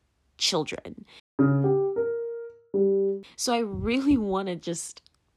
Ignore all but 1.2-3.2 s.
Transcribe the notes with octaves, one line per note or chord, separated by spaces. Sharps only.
C#3
G4
A#4
G3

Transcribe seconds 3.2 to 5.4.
So I really want to just